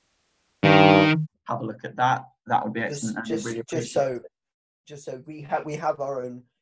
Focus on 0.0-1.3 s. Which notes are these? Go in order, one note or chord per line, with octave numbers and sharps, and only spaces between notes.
G2 D#3